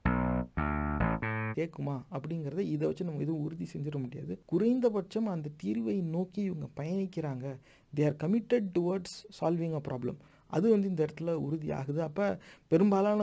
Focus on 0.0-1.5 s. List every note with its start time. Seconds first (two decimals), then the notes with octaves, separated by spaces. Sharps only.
0.05 B1
0.57 D2
1.00 A1
1.22 A2